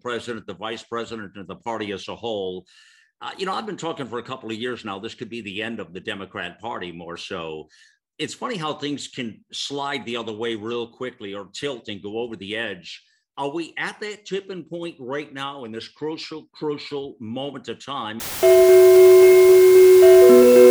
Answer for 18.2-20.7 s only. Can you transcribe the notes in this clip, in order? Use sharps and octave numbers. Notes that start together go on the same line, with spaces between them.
F#4 E5
F#4
F#4
F#4
F#4
F#4
F#4 E5
B4
B3
B4
F#4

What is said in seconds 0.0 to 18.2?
president, the vice president, and the party as a whole. Uh, you know, I've been talking for a couple of years now. This could be the end of the Democrat Party more so. It's funny how things can slide the other way real quickly or tilt and go over the edge are we at that tipping point right now in this crucial, crucial moment of time?